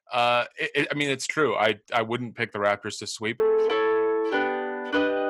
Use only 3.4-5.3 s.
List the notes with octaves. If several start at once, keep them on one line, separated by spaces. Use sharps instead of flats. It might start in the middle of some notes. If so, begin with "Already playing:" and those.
Already playing: A3 C4 G#4
E4 A4 C#5
B3 D4 G4
D4 G4 B4 D#5